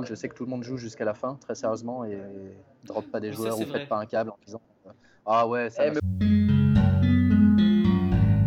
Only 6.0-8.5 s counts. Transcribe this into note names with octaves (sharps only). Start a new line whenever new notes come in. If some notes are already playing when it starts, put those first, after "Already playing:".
Already playing: F#2
G#3
C#3
F#2
B3
G#3
F3
F#2
G#1